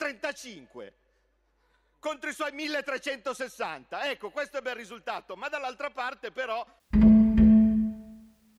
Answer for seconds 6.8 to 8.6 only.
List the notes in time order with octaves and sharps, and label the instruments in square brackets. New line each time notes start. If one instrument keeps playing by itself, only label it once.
[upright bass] G#3
A3
A3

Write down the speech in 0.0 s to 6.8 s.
35 contro i suoi 1360. Ecco, questo è bel risultato, ma dall'altra parte però